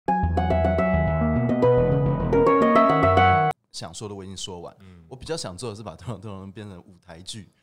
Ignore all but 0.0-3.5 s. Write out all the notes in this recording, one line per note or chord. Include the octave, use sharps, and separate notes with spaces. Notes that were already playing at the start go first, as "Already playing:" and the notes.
F#3 G#5
E2
F#3 F#5
E2 E5
F#3 F#5
F#3 E5
D#2
D#2
A#3
B2
B2 D#5
B2 B4
E1
C#3
E1
E1
C#4 A#4
C#4 C#5
A#3 D#5
C#4 E5
D#3 F#5
F#2 E5
F#2 F#5
D#3